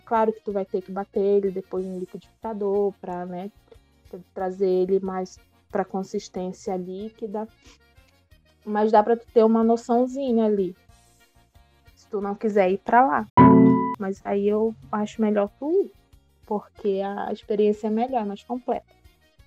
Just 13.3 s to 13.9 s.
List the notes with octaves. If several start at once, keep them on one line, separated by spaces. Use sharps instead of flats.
C3 F#3 A3 B5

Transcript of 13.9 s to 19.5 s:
Mas aí eu acho melhor tu ir, porque a experiência é melhor, mais completa.